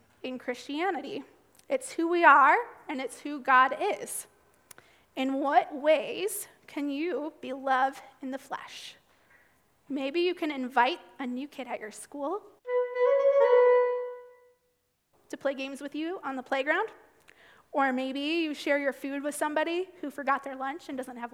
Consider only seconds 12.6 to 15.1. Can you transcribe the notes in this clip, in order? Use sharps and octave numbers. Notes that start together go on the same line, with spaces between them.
B4
B4
C#5
C#5
C#5
A#4
B4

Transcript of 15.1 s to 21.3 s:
to play games with you on the playground. Or maybe you share your food with somebody who forgot their lunch and doesn't have